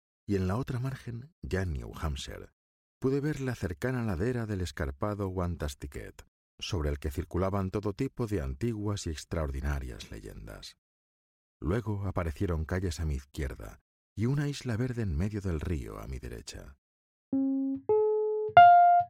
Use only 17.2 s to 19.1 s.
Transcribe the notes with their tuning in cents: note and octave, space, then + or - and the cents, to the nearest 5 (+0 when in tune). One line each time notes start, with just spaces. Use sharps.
C#4 -45
A4 -45
F5 +10